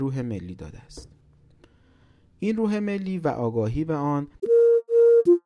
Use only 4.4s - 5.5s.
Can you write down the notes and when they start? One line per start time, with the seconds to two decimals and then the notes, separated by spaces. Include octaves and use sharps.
4.43 G4
4.47 A#4
4.90 A#4
5.26 F4